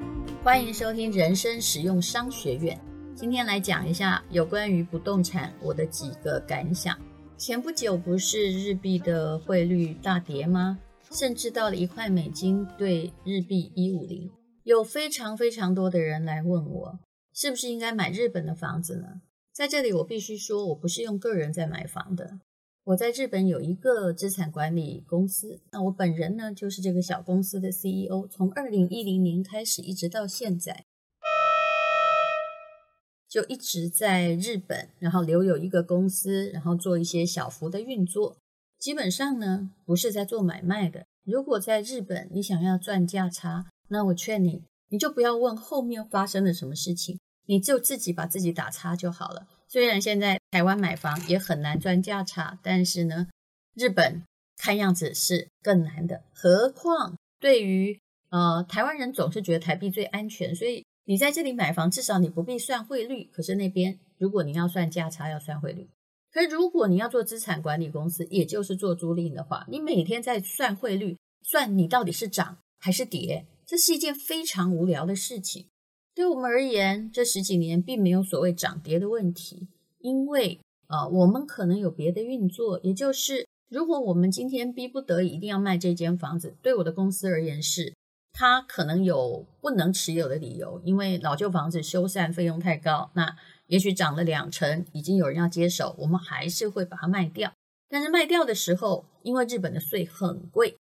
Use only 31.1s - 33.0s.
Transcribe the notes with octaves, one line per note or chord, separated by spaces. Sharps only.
D#5 E5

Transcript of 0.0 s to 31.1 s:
欢迎收听人生实用商学院。今天来讲一下有关于不动产我的几个感想。前不久不是日币的汇率大跌吗？甚至到了一块美金兑日币一五零，有非常非常多的人来问我，是不是应该买日本的房子呢？在这里我必须说，我不是用个人在买房的，我在日本有一个资产管理公司，那我本人呢就是这个小公司的 CEO，从二零一零年开始一直到现在，